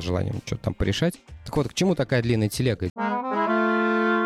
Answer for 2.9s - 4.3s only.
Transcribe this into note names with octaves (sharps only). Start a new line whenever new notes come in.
G#3 A#3
B3
C4
G#3
E4
A3 F4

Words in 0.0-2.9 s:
желанием что-то там порешать. Так вот, к чему такая длинная телега?